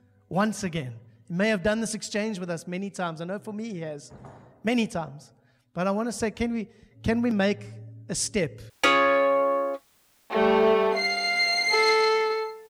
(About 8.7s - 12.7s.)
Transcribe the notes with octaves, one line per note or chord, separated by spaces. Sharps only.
C#4 F4 G#4 C#5
G3 A3
F5 C7
A4